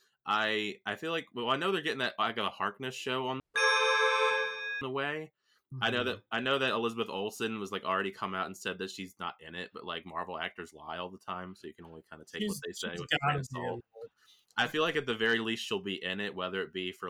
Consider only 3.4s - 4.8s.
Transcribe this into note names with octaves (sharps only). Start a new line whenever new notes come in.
A4 C5 D6 G#6 D#7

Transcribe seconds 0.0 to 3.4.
I I feel like well, I know they're getting that like a Harkness show on